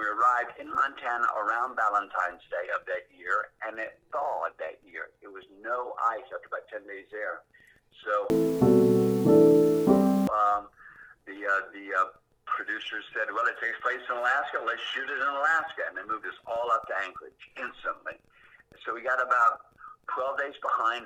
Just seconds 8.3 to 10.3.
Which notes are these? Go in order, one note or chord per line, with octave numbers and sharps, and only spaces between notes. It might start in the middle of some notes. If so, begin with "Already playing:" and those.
Already playing: E3 A3 C4 E4 A4
B2 G3 C4 F#4 A4
E3 A3 D4 A4
G3 C4 G4